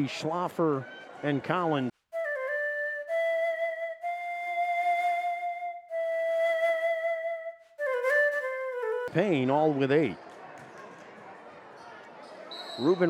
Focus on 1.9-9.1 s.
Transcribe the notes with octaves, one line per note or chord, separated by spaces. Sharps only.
E5
D5
C5
D5
E5
F5
E5
D5
C5
B4
C5
D5
D5
C5
B4
A4
B4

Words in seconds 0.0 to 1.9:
Schlaffer, and Colin